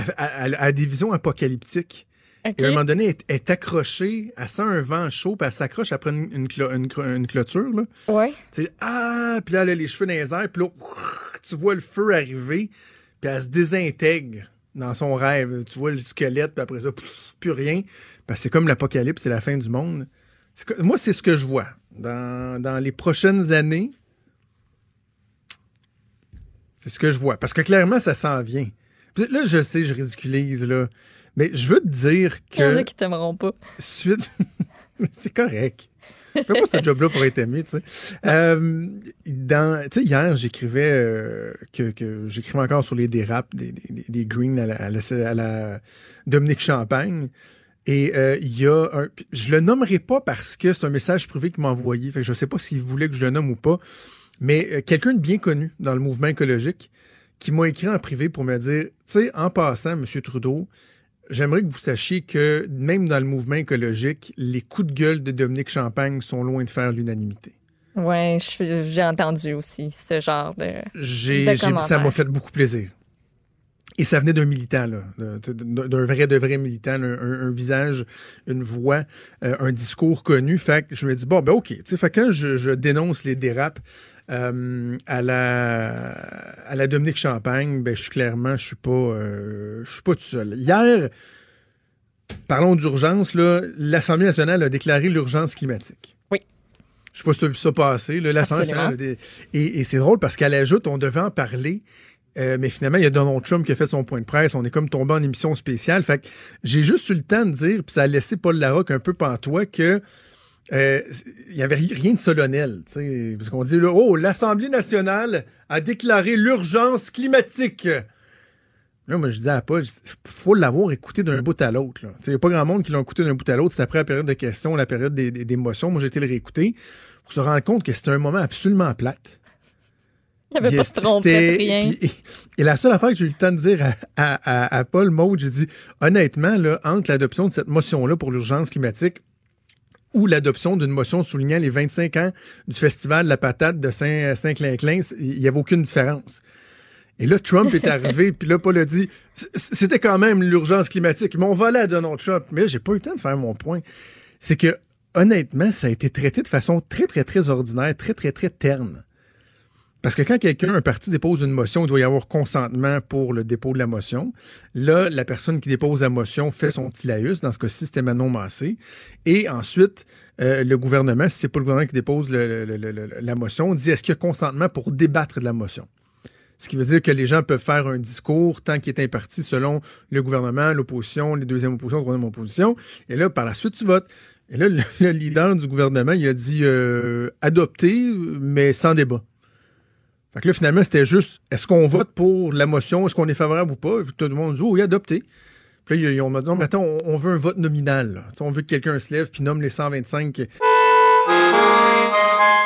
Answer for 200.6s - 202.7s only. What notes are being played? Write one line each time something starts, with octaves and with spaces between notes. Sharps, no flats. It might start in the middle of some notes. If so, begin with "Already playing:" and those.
A4 B4
F3 G#5 D#6
G#3 A#3 G#4
D#5 C6 D#6
G#5 C6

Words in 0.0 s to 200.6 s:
elle, a des visions apocalyptiques. Et à un moment donné, elle est, elle est accrochée, elle sent un vent chaud, puis elle s'accroche après une, une, clo- une cro- une clôture. Là. Ouais. Tu sais, ah, puis là, elle a les cheveux dans les airs, puis là, tu vois le feu arriver, puis elle se désintègre dans son rêve. Tu vois le squelette, puis après ça, pff, plus rien. Parce que c'est comme l'apocalypse, c'est la fin du monde. Que- Moi, c'est ce que je vois. Dans, dans les prochaines années, c'est ce que je vois. Parce que clairement, ça s'en vient. Puis Là, je sais, je ridiculise, là. Mais je veux te dire Il y en a que qui t'aimeront pas. suite. c'est correct. Fais pas ce job-là pour être aimé, tu sais. Euh, sais, hier, j'écrivais euh, que, j'écrivais encore sur les dérapes des, des, Greens à la, Dominique Champagne. Et euh, il y a un. Je le nommerai pas parce que c'est un message privé qu'il m'a envoyé. Fait que je sais pas s'il voulait que je le nomme ou pas. Mais quelqu'un de bien connu dans le mouvement écologique qui m'a écrit en privé pour me dire, tu sais, en passant, M. Trudeau, J'aimerais que vous sachiez que même dans le mouvement écologique, les coups de gueule de Dominique Champagne sont loin de faire l'unanimité. Je- j'ai entendu aussi ce genre de. J'ai, ça m'a fait beaucoup plaisir. Et ça venait d'un militant, là, d'un vrai, de vrai militant, un, un- un visage, une voix, euh, un discours connu. Fait que je me dis, bon, ben OK. Tu sais, fait que quand je, je dénonce les dérapes euh, à la à la Dominique Champagne, ben je suis clairement, je suis pas euh, je suis pas tout seul. Hier, parlons d'urgence, là, l'Assemblée nationale a déclaré l'urgence climatique. Oui. Je sais pas si tu as vu ça passer. L'Assemblée nationale a dé- Et, et c'est drôle parce qu'elle ajoute, on devait en parler. euh, mais finalement, il y a Donald Trump qui a fait son point de presse. On est comme tombé en émission spéciale. Fait que j'ai juste eu le temps de dire, puis ça a laissé Paul Larocque un peu pantois, que euh, il y avait ri- rien de solennel. Parce qu'on dit, là, oh, l'Assemblée nationale a déclaré l'urgence climatique. Là, moi, je disais à Paul, faut l'avoir écouté d'un bout à l'autre. Il n'y a pas grand monde qui l'a écouté d'un bout à l'autre. C'est après la période de questions, la période des- des- d'émotions. Moi, j'ai été le réécouter pour se rendre compte que c'était un moment absolument plate. Il avait pas se de rien. Et, et la seule affaire que j'ai eu le temps de dire à, à- à- à Paul Maud, j'ai dit, honnêtement, là, entre l'adoption de cette motion-là pour l'urgence climatique ou l'adoption d'une motion soulignant les 25 ans du Festival de la patate de Saint- Saint-Clinclin, il n'y avait aucune différence. Et là, Trump est arrivé, puis là, Paul a dit, c'était quand même l'urgence climatique. Mais on va aller à Donald Trump. Mais là, j'ai pas eu le temps de faire mon point. C'est que, honnêtement, ça a été traité de façon très, très, très ordinaire, très, très, très terne. Parce que quand quelqu'un, un parti dépose une motion, il doit y avoir consentement pour le dépôt de la motion. Là, la personne qui dépose la motion fait son petit. Dans ce cas-ci, c'était Manon Massé. Et ensuite, euh, le gouvernement, si c'est pas le gouvernement qui dépose la motion, dit est-ce qu'il y a consentement pour débattre de la motion? Ce qui veut dire que les gens peuvent faire un discours tant qu'il est imparti selon le gouvernement, l'opposition, les deuxièmes oppositions, la troisième opposition. Et là, par la suite, tu votes. Et là, le, le leader du gouvernement, il a dit euh, adopter, mais sans débat. Fait que là, finalement, c'était juste est-ce qu'on vote pour la motion, est-ce qu'on est favorable ou pas? Tout le monde dit oui, adopter. Puis là, ils ont dit non, mais attends, on, veut un vote nominal. On veut que quelqu'un se lève puis nomme les 125